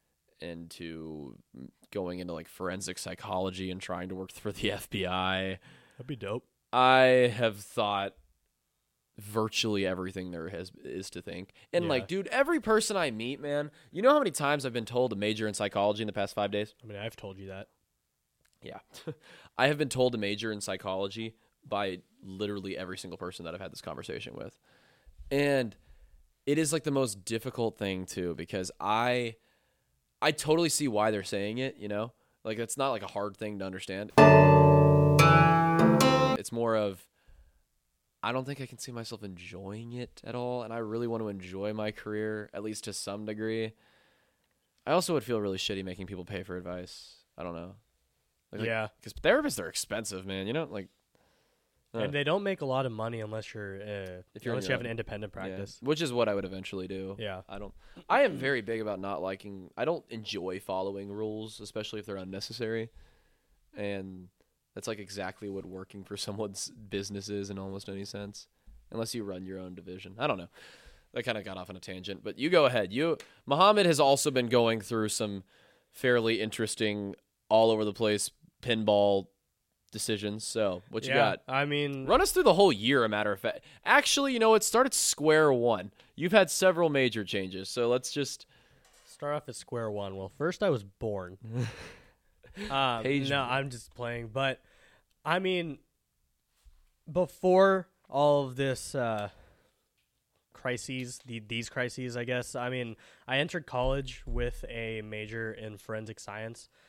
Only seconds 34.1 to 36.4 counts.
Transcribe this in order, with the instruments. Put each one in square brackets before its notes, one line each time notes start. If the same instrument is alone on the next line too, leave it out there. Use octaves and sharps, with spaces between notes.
[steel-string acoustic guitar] F#2 D3 A5
[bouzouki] E3
[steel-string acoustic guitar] D2
[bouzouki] C4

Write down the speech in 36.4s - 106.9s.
It's more of I don't think I can see myself enjoying it at all, and I really want to enjoy my career at least to some degree. I also would feel really shitty making people pay for advice. I don't know. Like, Yeah. because therapists are expensive, man. You know, like uh, And they don't make a lot of money unless you're uh, If you're unless you have an independent yeah, practice. which is what I would eventually do. Yeah. I don't. I am very big about not liking. I don't enjoy following rules, especially if they're unnecessary, and that's like exactly what working for someone's business is in almost any sense, unless you run your own division. I don't know. I kind of got off on a tangent, but you go ahead. You Muhammad has also been going through some fairly interesting, all over the place pinball decisions. So what you yeah. got? I mean, Run us through the whole year, a matter of fact. Actually, you know, it started square one. You've had several major changes, so let's just. start off at square one. Well, first I was born. um, Page- no, I'm just playing. But I mean, before all of this uh, crises, the, these crises, I guess. I mean, I entered college with a major in forensic science